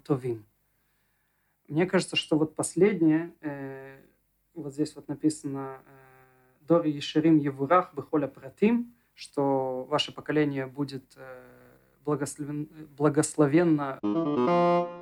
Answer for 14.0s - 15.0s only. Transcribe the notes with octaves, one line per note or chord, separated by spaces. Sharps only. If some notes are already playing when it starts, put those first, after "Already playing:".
G#2
E3
D3
B2
F3